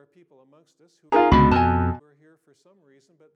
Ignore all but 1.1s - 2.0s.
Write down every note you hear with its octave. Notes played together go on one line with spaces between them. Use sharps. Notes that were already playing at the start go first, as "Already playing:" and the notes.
D#4 F4 G#4 A#4 A#5
C#2 B2 D3 B5
F2 G#5 A5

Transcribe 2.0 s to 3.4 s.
are here for some reason, but